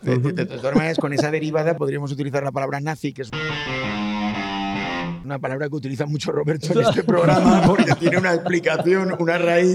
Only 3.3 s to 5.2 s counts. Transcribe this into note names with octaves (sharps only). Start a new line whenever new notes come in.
D#3
D3
C3
G#2
G2
G2
F2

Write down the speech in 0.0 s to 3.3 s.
De, de- de todas maneras, con esa derivada podríamos utilizar la palabra nazi, que es